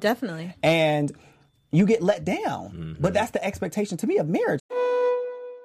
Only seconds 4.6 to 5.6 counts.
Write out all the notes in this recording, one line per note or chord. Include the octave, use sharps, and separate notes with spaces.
B4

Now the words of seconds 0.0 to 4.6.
Definitely. And you get let down. But mm-hmm. that's the expectation to me of marriage.